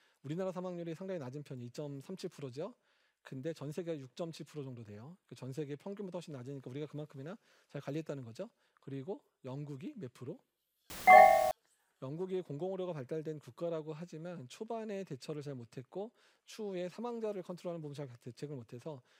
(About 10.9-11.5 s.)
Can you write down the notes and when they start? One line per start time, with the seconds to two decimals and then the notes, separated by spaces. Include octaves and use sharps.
11.07 F#5
11.10 C#6
11.13 D#5
11.15 G5
11.18 E5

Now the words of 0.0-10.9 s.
우리나라 사망률이 상당히 낮은 편이 2.37%죠. 근데 전 세계가 6.7% 정도 돼요. 그전 세계 평균보다 훨씬 낮으니까 우리가 그만큼이나 잘 관리했다는 거죠. 그리고 영국이 몇 프로?